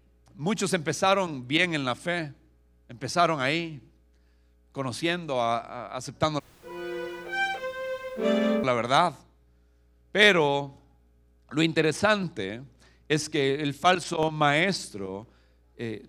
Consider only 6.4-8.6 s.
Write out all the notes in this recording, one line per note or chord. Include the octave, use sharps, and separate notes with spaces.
F3 B4
G5
C5
G3 A3 C4 G#4 D5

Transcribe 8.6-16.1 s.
la verdad. Pero lo interesante es que el falso maestro eh,